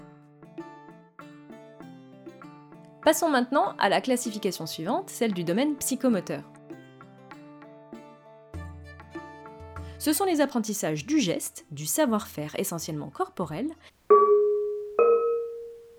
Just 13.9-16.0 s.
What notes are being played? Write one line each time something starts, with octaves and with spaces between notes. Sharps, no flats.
G#4
A#4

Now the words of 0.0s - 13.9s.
Passons maintenant à la classification suivante, celle du domaine psychomoteur. Ce sont les apprentissages du geste, du savoir-faire essentiellement corporel,